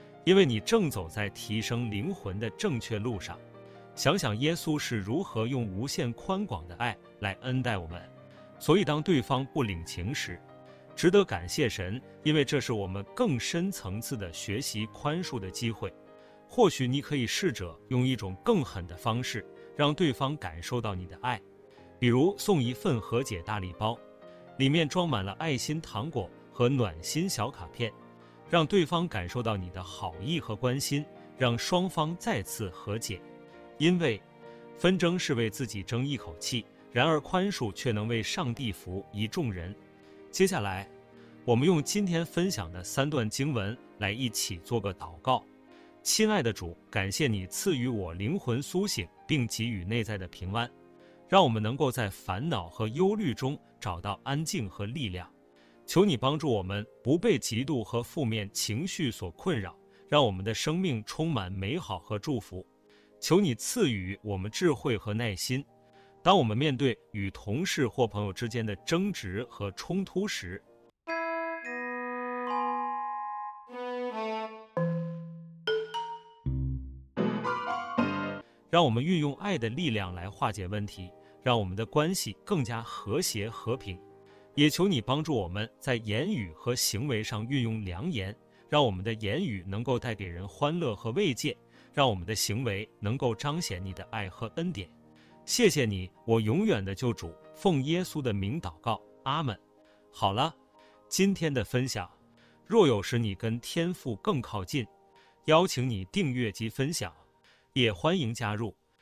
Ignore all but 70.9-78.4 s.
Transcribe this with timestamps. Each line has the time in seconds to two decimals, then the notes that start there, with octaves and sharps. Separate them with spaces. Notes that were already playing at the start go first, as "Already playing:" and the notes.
71.09 E4 G#6 C7 D#7
71.65 B3 A#6 D#7
72.47 G#5 B5 C6
73.70 B3
74.13 A3
74.77 E3
75.67 A4
75.94 A#5
76.46 C2
77.17 B2 E3 F#3 G#3 A3 B3
77.44 B4 B5 C6 D6 F6
77.67 F5 F#5 C6 C#6
77.98 G2 D3 C5 D#5 F6 D#7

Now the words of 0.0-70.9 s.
因为你正走在提升灵魂的正确路上。想想耶稣是如何用无限宽广的爱来恩待我们，所以当对方不领情时，值得感谢神，因为这是我们更深层次的学习宽恕的机会。或许你可以试着用一种更狠的方式，让对方感受到你的爱，比如送一份和解大礼包，里面装满了爱心糖果和暖心小卡片，让对方感受到你的好意和关心，让双方再次和解。因为纷争是为自己争一口气，然而宽恕却能为上帝服一众人。接下来，我们用今天分享的三段经文来一起做个祷告。亲爱的主，感谢你赐予我灵魂苏醒，并给予内在的平安，让我们能够在烦恼和忧虑中找到安静和力量。求你帮助我们不被嫉妒和负面情绪所困扰，让我们的生命充满美好和祝福。求你赐予我们智慧和耐心，当我们面对与同事或朋友之间的争执和冲突时，